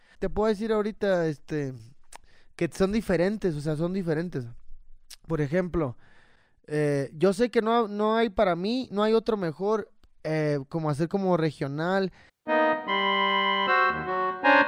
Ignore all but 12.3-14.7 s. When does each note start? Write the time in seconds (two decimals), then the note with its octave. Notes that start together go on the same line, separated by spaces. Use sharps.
12.48 A#3 B3 D#4 D#5
12.87 G3 B5 C6
13.67 F#4 C5 E6
13.90 D#2
14.06 F#3 F#4
14.44 C#4 D4 C5 G#5 A#5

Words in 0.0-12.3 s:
Te puedo decir ahorita, este, que son diferentes, o sea, son diferentes. Por ejemplo, eh, yo sé que no, no hay para mí, no hay otro mejor, eh, como hacer como regional,